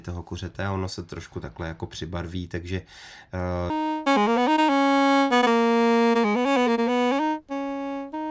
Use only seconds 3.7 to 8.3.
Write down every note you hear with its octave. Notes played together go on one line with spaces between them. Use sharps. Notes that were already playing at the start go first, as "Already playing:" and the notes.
Already playing: D#4
C#4
G#3
A#3
B3
D#4
D#4
C#4
B3
B3
A#3
A#3
G#3
B3
C#4
B3
A#3
A#3
B3
C#4
D#4
C#4
D#4